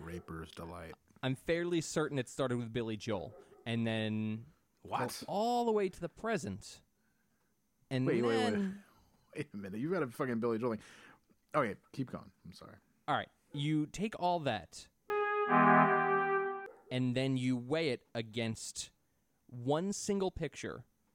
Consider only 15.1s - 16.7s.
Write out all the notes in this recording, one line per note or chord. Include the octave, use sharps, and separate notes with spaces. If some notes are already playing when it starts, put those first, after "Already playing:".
Already playing: G#4
E3 G#3 B3 G4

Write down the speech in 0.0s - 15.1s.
Raper's delight. I'm fairly certain it started with Billy Joel and then What? all the way to the present. And Wait, wait, wait. then, Wait a minute. You got a fucking Billy Joel thing. Okay, keep going. I'm sorry. all right, you take all that